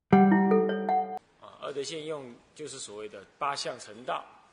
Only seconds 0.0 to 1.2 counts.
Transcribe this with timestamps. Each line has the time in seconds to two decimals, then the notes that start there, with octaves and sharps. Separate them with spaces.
0.12 G3 F#5
0.31 E4
0.51 A4
0.69 C#5
0.89 F#5